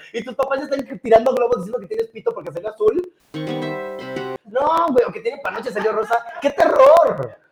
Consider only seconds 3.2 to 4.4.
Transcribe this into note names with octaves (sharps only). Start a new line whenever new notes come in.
D#3 C4 C#6
G3 B3 C#6
C5 E5
C3 C5 B5 C6
F#4 G4 C5 F#5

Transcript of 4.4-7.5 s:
No, güey, o que tiene panoche salió rosa. ¡Qué terror!